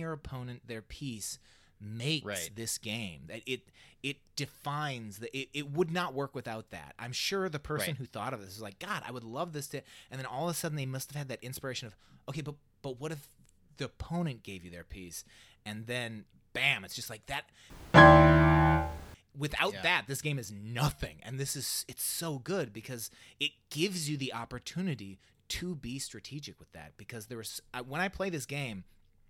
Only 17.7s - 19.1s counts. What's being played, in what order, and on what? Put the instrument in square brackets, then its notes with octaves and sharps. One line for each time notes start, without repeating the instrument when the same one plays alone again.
[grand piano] D#2 E4 D5 G5 C6 G#6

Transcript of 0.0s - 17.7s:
your opponent their piece makes Right. this game that it it defines that it, it would not work without that i'm sure the person Right. who thought of this is like god i would love this to and then all of a sudden they must have had that inspiration of okay but but what if the opponent gave you their piece and then bam it's just like that